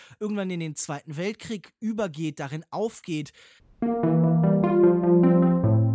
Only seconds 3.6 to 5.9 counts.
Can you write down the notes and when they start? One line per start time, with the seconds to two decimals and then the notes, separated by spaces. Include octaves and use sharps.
3.82 A#3
4.03 E3
4.24 E3
4.43 G3
4.64 F4
4.83 F3
5.03 F3
5.23 C4
5.42 C4
5.64 A2